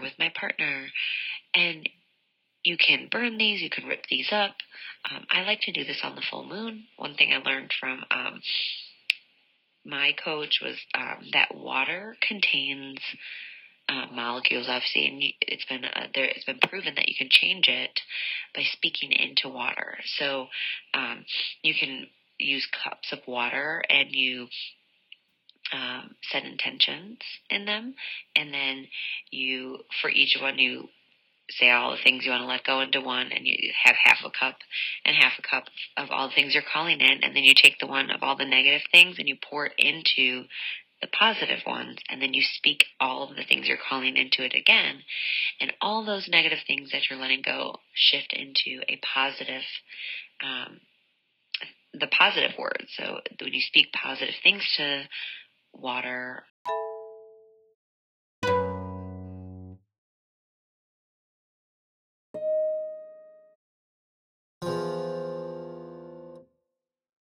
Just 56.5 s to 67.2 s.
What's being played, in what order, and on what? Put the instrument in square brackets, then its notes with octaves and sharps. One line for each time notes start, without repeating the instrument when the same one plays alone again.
[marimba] A4 E5 G#5 B5
[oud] F#2 B4
[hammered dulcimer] D#5
[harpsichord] E2 F3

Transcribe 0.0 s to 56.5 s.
with my partner, and you can burn these, you can rip these up. Um, I like to do this on the full moon. One thing I learned from um, my coach was um, that water contains uh, molecules, obviously, and it's been uh, there. It's been proven that you can change it by speaking into water. So um, you can use cups of water and you um, set intentions in them, and then you for each one you say all the things you want to let go into one, and you have half a cup and half a cup of all the things you're calling in, and then you take the one of all the negative things and you pour it into the positive ones, and then you speak all of the things you're calling into it again, and all those negative things that you're letting go shift into a positive. Um, the positive words. So when you speak positive things to water